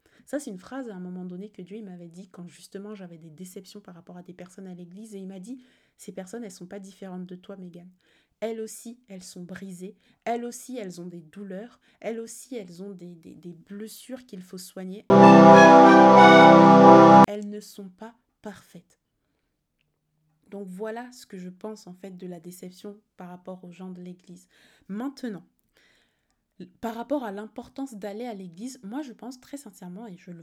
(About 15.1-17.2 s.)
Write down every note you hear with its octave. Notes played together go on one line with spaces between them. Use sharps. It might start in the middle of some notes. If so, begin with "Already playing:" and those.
Already playing: C3 E3 G3
A5
G#5
G5
F#5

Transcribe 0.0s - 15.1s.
Ça, c'est une phrase à un moment donné que Dieu m'avait dit quand justement j'avais des déceptions par rapport à des personnes à l'église et il m'a dit Ces personnes, elles sont pas différentes de toi, Megan. Elles aussi, elles sont brisées. Elles aussi, elles ont des douleurs. Elles aussi, elles ont des, des, blessures qu'il faut soigner.